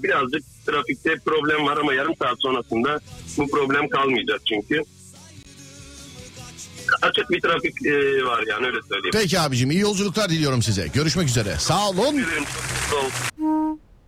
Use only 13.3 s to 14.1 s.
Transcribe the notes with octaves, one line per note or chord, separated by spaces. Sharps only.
D#4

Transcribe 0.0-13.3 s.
birazcık trafikte problem var ama yarım saat sonrasında bu problem kalmayacak çünkü. Açık bir trafik e, var yani öyle söyleyeyim. Peki abicim iyi yolculuklar diliyorum size. Görüşmek üzere. Sağ olun. Teşekkür.